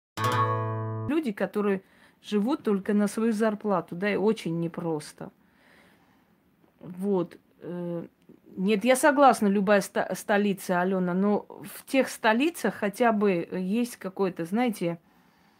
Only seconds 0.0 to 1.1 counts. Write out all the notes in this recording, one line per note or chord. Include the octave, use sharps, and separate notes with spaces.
A2
B2
A2